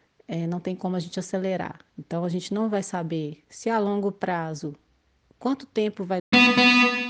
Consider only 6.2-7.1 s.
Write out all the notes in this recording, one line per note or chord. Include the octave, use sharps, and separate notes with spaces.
B3
B3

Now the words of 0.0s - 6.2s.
é, não tem como a gente acelerar. Então a gente não vai saber se a longo prazo quanto tempo vai